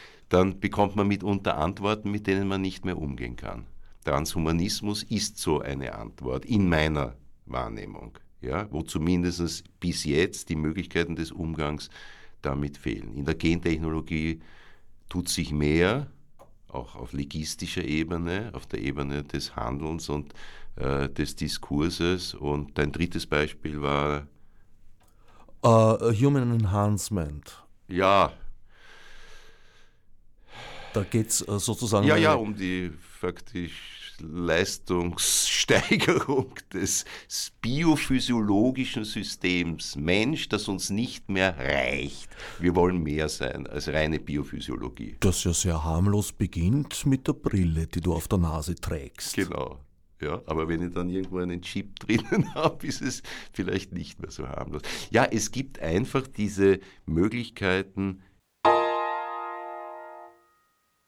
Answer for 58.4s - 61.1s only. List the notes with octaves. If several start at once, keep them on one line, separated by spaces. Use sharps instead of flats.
F4 A#4 D#5 G#5 A5 C6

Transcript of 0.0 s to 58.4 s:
dann bekommt man mitunter Antworten, mit denen man nicht mehr umgehen kann. Transhumanismus ist so eine Antwort in meiner Wahrnehmung, ja, wo zumindest bis jetzt die Möglichkeiten des Umgangs damit fehlen. In der Gentechnologie tut sich mehr, auch auf legistischer Ebene, auf der Ebene des Handelns und äh, des Diskurses. Und dein drittes Beispiel war uh, Human Enhancement. Ja. Da geht es uh, sozusagen. Ja, ja, um die faktisch Leistungssteigerung des biophysiologischen Systems Mensch, das uns nicht mehr reicht. Wir wollen mehr sein als reine Biophysiologie. Das ja sehr harmlos beginnt mit der Brille, die du auf der Nase trägst. Genau. Ja, aber wenn ich dann irgendwo einen Chip drinnen habe, ist es vielleicht nicht mehr so harmlos. Ja, es gibt einfach diese Möglichkeiten,